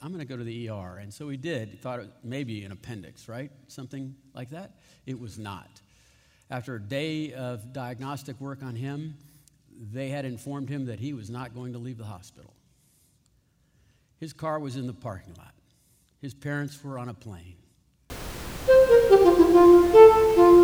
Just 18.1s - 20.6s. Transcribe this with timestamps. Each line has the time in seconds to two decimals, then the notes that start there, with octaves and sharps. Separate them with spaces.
18.68 C5
18.89 A#4
19.10 G4
19.24 F4
19.38 E4
19.52 F4
19.93 A4
20.36 F4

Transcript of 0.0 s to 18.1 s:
I'm going to go to the ER. And so he did. He thought it was maybe an appendix, right? Something like that. It was not. After a day of diagnostic work on him, they had informed him that he was not going to leave the hospital. His car was in the parking lot. His parents were on a plane,